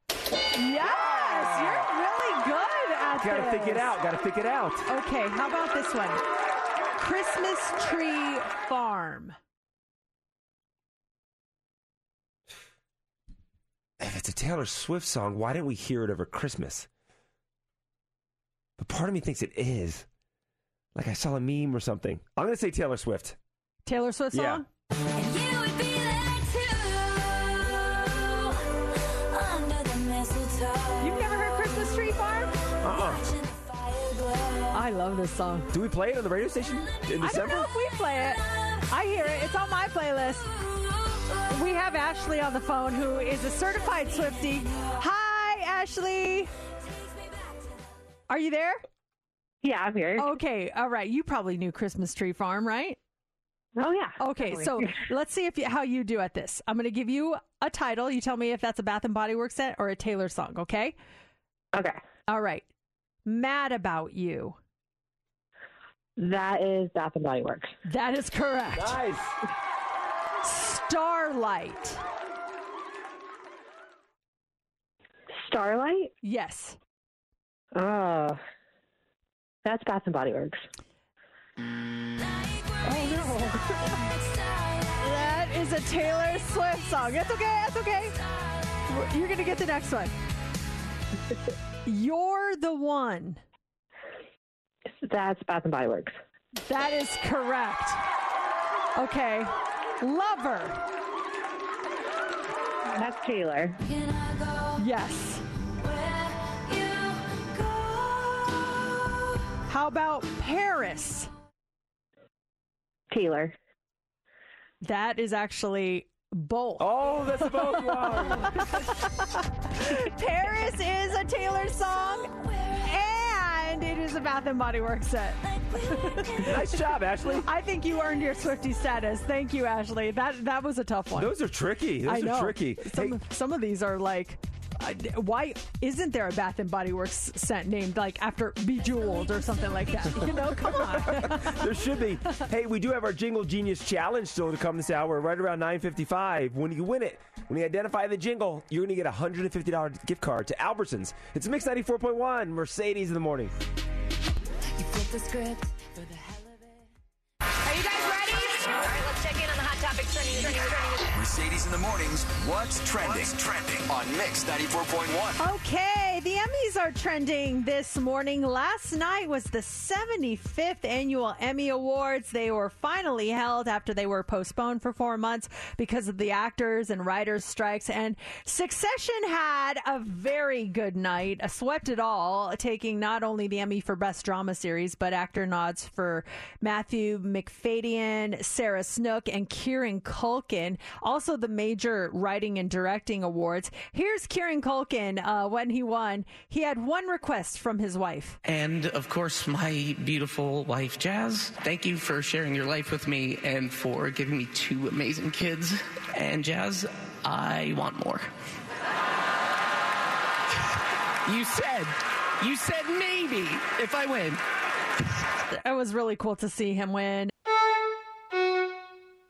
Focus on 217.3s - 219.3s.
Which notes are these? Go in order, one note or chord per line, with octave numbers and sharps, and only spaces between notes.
A4
F#4